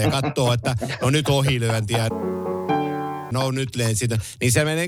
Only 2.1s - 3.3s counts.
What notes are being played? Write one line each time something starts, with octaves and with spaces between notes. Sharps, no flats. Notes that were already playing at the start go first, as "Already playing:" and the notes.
Already playing: F#2 A3
F#3
F#3
D3 G5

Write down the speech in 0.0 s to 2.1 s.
ja katsoo, että no nyt ohilyöntiä,